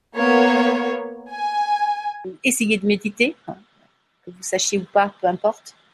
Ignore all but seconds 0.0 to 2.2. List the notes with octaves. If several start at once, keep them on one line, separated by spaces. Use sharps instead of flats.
A#3 B3 C#5
G#5